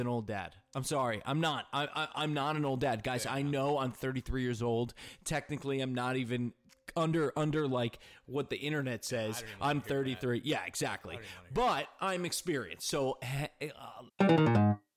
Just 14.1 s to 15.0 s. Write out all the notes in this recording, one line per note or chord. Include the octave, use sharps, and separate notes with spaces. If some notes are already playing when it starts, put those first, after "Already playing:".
G3
E3
D#3
A#2
G#2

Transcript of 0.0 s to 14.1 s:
an old dad. I'm sorry, I'm not. I, I, I'm not an old dad, guys. I know I'm 33 years old. Technically, I'm not even under under like what the internet says. I'm 33. Yeah, exactly. But I'm experienced. So uh,